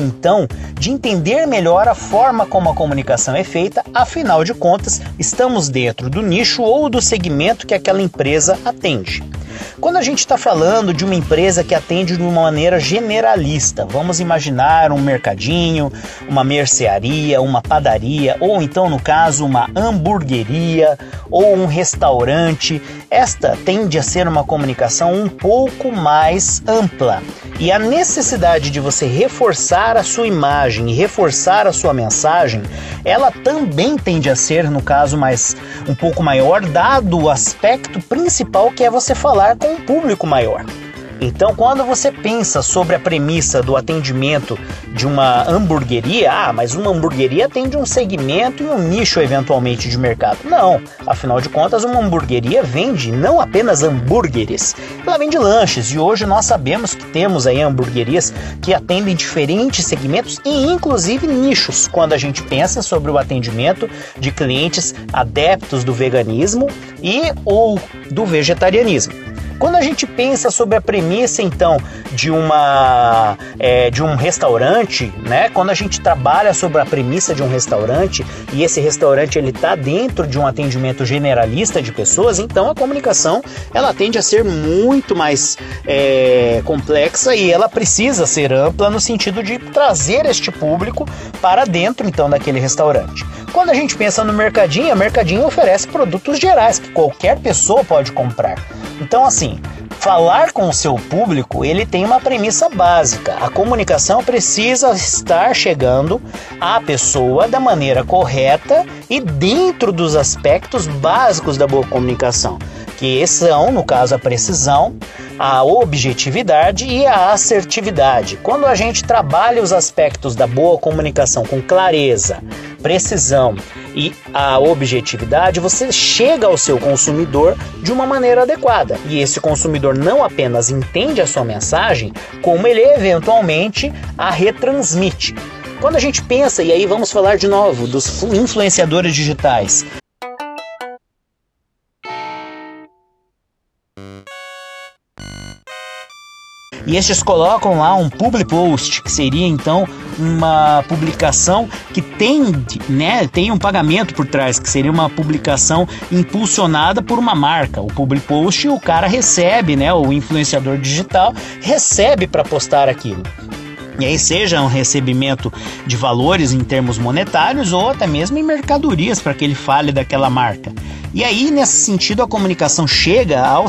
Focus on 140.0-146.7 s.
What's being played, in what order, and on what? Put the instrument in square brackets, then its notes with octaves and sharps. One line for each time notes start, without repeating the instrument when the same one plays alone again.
[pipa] B3
D4
E5
B3
[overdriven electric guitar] D#4 A4 [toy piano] F#4 F5 A5
[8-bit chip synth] G2
C#5 F#5
G1 F#6 C7
C5 D#5 F#5
D6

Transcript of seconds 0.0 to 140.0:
então de entender melhor a forma como a comunicação é feita, afinal de contas, estamos dentro do nicho ou do segmento que aquela empresa atende. Quando a gente está falando de uma empresa que atende de uma maneira generalista, vamos imaginar um mercadinho, uma mercearia, uma padaria, ou então, no caso, uma hamburgueria ou um restaurante, esta tende a ser uma comunicação um pouco mais ampla. E a necessidade de você reforçar a sua imagem e reforçar a sua mensagem, ela também tende a ser, no caso, mais um pouco maior, dado o aspecto principal que é você falar com um público maior. Então, quando você pensa sobre a premissa do atendimento de uma hamburgueria, ah, mas uma hamburgueria atende um segmento e um nicho eventualmente de mercado. Não, afinal de contas, uma hamburgueria vende não apenas hambúrgueres, ela vende lanches e hoje nós sabemos que temos aí hamburguerias que atendem diferentes segmentos e inclusive nichos quando a gente pensa sobre o atendimento de clientes adeptos do veganismo e ou do vegetarianismo. Quando a gente pensa sobre a premissa então de uma é, de um restaurante, né? Quando a gente trabalha sobre a premissa de um restaurante e esse restaurante ele está dentro de um atendimento generalista de pessoas, então a comunicação ela tende a ser muito mais é, complexa e ela precisa ser ampla no sentido de trazer este público para dentro então daquele restaurante. Quando a gente pensa no mercadinho, o mercadinho oferece produtos gerais que qualquer pessoa pode comprar. Então, assim, falar com o seu público, ele tem uma premissa básica. A comunicação precisa estar chegando à pessoa da maneira correta e dentro dos aspectos básicos da boa comunicação, que são, no caso, a precisão, a objetividade e a assertividade. Quando a gente trabalha os aspectos da boa comunicação com clareza, precisão e a objetividade, você chega ao seu consumidor de uma maneira adequada. E esse consumidor não apenas entende a sua mensagem, como ele eventualmente a retransmite. Quando a gente pensa, e aí vamos falar de novo dos influenciadores digitais,